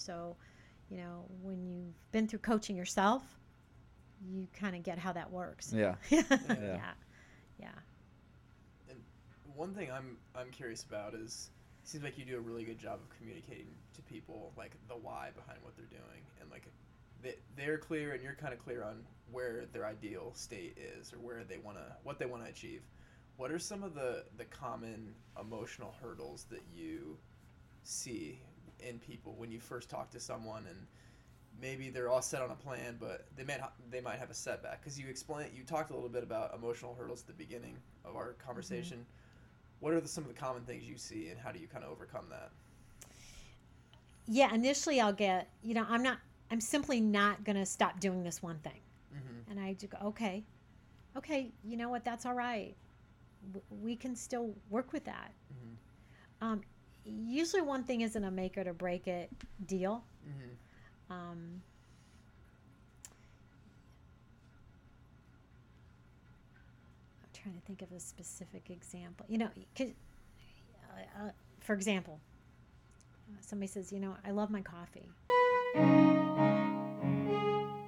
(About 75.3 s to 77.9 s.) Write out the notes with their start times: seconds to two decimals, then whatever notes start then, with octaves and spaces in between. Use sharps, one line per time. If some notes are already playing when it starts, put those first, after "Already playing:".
Already playing: B4
75.74 C#3 F#3 C#4 D#4
76.36 C#3 G#3 C#4 D#4
76.97 F#2 C#3 G#3
77.28 G#4